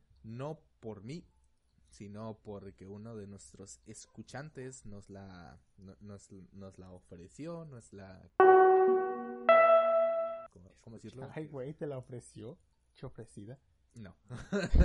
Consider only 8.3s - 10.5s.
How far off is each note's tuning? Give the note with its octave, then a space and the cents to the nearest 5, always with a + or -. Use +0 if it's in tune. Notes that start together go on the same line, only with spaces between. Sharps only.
F#4 +25
B3 -45
E5 +10